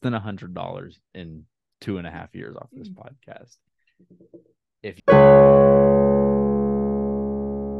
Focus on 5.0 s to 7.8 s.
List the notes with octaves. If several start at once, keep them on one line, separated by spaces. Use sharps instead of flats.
C#2 B4 C#5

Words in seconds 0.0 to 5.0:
than a hundred dollars in two and a half years off this mm. podcast. If